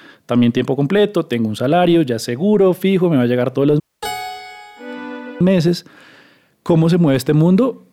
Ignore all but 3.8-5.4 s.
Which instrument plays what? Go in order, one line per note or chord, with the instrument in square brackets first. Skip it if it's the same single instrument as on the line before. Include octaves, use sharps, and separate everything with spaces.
[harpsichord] G#4 F#5
[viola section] B3 D4 B4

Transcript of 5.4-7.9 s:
meses. ¿Cómo se mueve este mundo?